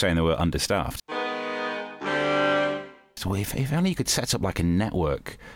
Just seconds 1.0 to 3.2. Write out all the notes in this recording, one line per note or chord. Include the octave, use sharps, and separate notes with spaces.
D#3 G#3 B3
D2 D3 G3 C4